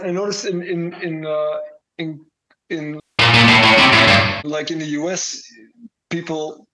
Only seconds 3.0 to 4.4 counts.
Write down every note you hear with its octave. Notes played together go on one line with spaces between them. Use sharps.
A#2
A#2
A2
A2
C3
A2
G2